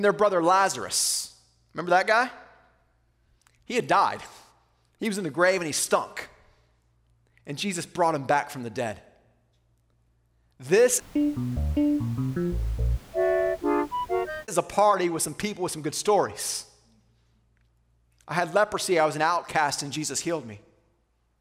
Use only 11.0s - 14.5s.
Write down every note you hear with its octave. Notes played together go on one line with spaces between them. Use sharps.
D4
B2
D2
D4
A#2
C3
F3
A1
A#1
F#4 D5 E5
D4 F4 G#4
B5
F#4 A#4 F5
D#5 G6